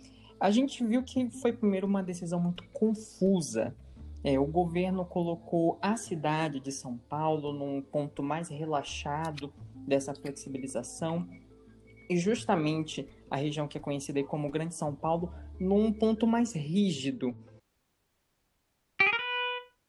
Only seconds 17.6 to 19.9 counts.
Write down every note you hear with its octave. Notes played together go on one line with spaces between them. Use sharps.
G4
G#4
A#4
B4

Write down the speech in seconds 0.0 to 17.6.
a gente viu que foi primeiro uma decisão muito confusa. É, o governo colocou a cidade de São Paulo num ponto mais relaxado dessa flexibilização e justamente a região que é conhecida como Grande São Paulo num ponto mais rígido.